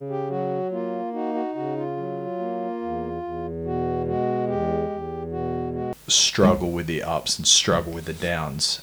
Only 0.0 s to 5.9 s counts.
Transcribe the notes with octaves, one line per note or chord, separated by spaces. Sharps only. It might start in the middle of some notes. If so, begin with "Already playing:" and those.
Already playing: C#3
G4
F#3 F#4
A#3 F4
D#4 F#4
F#4
C#3 F#4
F4
F#3
A#3
E2
E2
B2 F#4
G#3 F#4
E2 G4
E2
B2 F#4
G#3 F#4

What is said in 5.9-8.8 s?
struggle with the ups and struggle with the downs